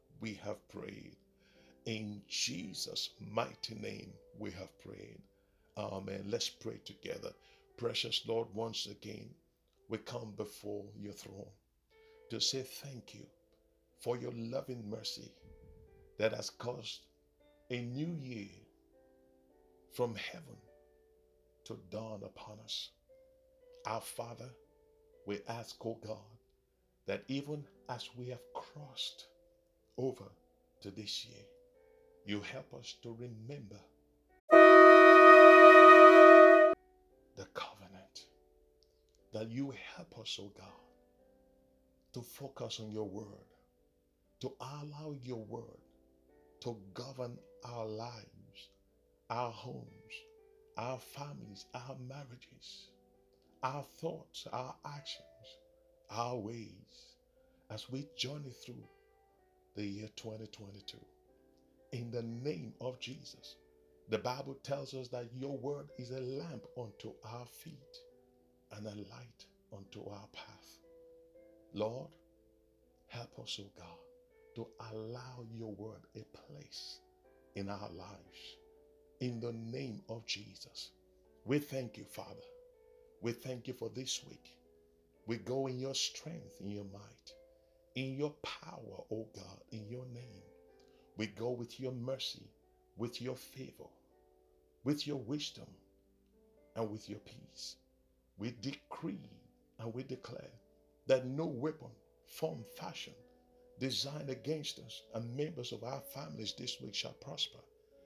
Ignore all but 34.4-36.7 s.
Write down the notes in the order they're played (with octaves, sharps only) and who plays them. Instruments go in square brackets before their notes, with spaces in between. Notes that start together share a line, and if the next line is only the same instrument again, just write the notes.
[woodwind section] E4 F#4 D#5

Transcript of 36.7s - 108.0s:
the covenant. That you help us, O oh God, to focus on your word, to allow your word to govern our lives, our homes, our families, our marriages our thoughts, our actions, our ways as we journey through the year 2022. In the name of Jesus, the Bible tells us that your word is a lamp unto our feet and a light unto our path. Lord, help us, O oh God, to allow your word a place in our lives. In the name of Jesus, we thank you, Father we thank you for this week. We go in your strength, in your might, in your power, O God, in your name. We go with your mercy, with your favor, with your wisdom, and with your peace. We decree and we declare that no weapon, form, fashion, designed against us and members of our families this week shall prosper.